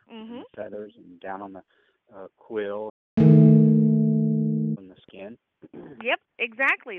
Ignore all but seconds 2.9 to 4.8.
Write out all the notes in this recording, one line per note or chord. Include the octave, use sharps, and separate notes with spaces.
D#3 A3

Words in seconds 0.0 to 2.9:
in Mhm. the feathers and down on the uh, quill